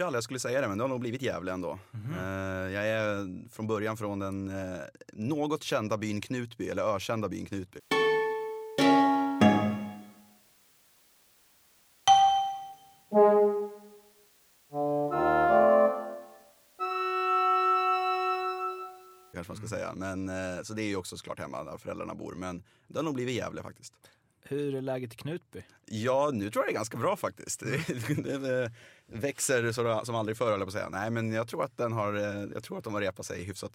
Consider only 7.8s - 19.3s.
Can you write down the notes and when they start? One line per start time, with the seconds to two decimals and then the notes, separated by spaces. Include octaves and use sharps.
7.91 A4 C#6
8.78 C#4 A#4 E5
9.41 G#2 C#5
12.08 G5
13.14 G#3
14.72 D3
15.12 D#2 D#3 F4 E6
15.50 A3 C4 D5
16.81 F#4 E6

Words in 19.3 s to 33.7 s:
kanske man Mm. ska säga. Men, eh, så det är ju också såklart hemma där föräldrarna bor, men det har nog blivit Gävle faktiskt. Hur är läget i Knutby? Ja, nu tror jag det är ganska bra faktiskt. Det, det växer så, som aldrig förr, höll jag på att säga. Nej, men jag tror att, den har, eh, jag tror att de har repat sig hyfsat